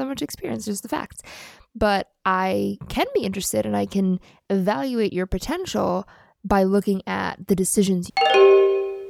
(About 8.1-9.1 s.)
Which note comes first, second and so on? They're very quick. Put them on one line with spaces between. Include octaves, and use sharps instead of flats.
G5 A#4 D#5 C5 G4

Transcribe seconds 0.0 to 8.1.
that much experience, just the facts. But I can be interested and I can evaluate your potential by looking at the decisions